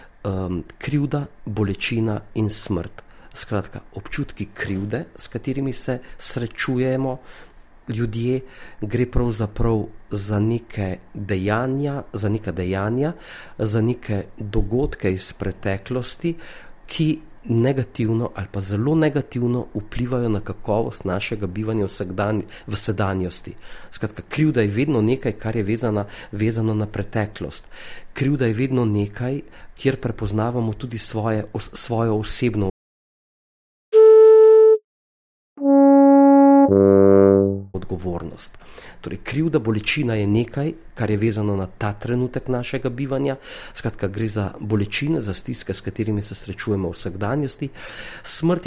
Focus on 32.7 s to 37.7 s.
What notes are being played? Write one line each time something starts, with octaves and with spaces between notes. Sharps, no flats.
A4
C#4
G2